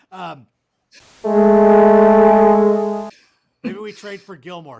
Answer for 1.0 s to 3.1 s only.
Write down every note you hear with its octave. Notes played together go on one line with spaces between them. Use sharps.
G#3 A3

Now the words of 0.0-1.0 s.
Um,